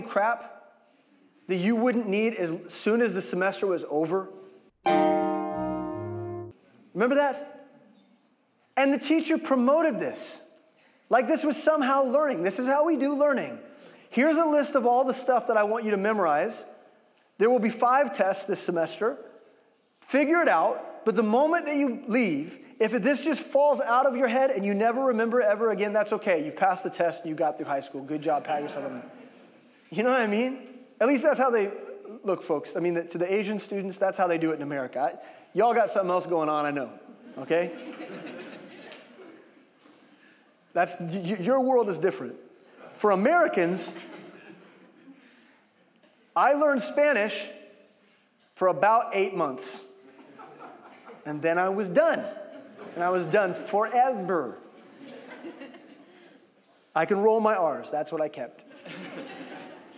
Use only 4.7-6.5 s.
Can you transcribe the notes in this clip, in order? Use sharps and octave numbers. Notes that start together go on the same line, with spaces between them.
G3 D#4 F4 A4 D#5 G5
B1 D#4
G#2